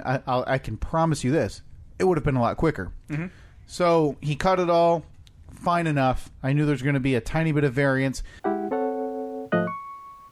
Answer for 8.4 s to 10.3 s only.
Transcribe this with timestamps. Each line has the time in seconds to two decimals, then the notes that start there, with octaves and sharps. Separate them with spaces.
8.44 G#3 E4 G4 F#5
8.71 C4 A4 C#5 F#5
9.52 G#2 F3 A3 D#5 F#6
9.67 C#6